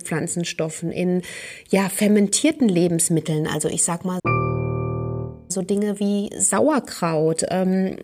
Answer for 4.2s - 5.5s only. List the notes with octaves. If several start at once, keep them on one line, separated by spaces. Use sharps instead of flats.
D#1 D6 D7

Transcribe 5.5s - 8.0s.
so Dinge wie Sauerkraut ähm,